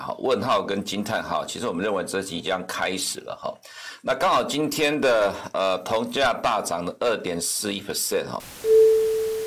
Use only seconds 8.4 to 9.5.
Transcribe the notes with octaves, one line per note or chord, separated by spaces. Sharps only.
A4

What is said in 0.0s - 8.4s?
哈，问号跟惊叹号。其实我们认为这即将开始了哈。那刚好今天的呃铜价大涨了二点四一 percent 哈。